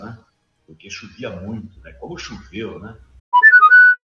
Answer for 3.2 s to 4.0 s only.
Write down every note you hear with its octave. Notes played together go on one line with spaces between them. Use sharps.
B5
A6
F#6
D#6
F#6